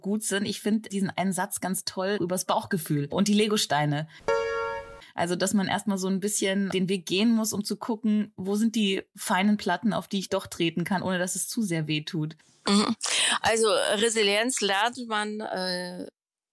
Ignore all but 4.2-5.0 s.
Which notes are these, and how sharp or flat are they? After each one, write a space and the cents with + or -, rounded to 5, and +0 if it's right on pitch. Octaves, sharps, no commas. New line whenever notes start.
A#4 -30 C#5 +0